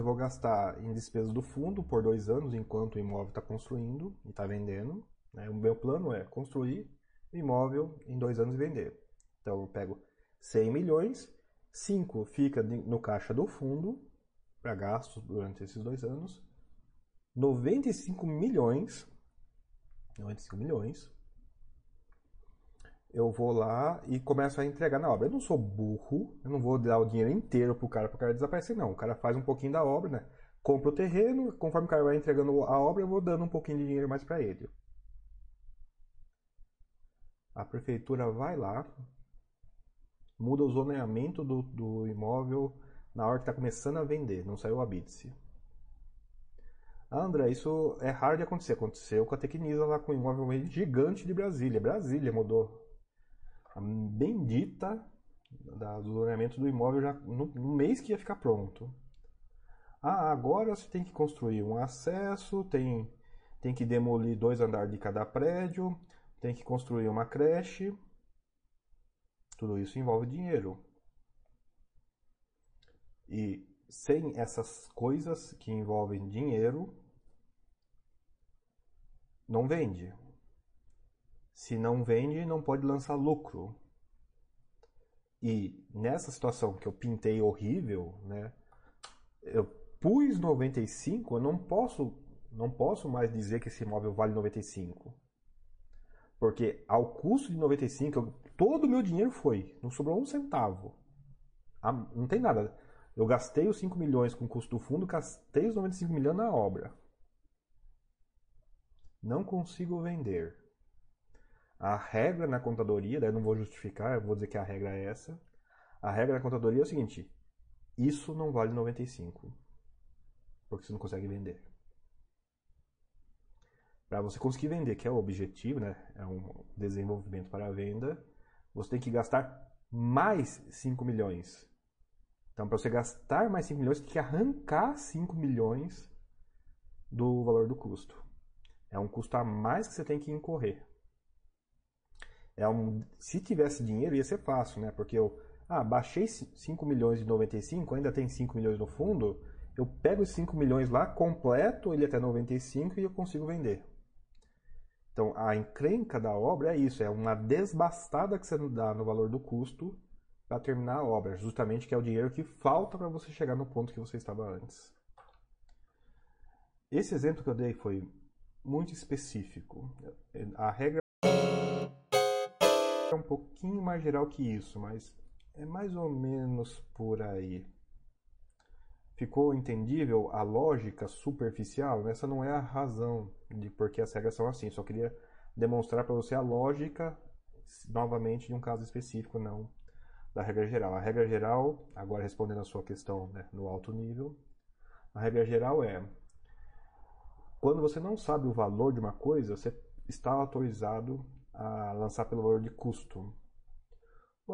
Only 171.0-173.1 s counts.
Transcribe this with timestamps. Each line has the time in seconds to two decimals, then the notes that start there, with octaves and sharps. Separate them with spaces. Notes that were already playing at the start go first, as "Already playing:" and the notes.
171.23 F2 C#3 F#3
172.13 G#4 C5 F#5
172.61 D4 E4 G#4 B4 C5 D5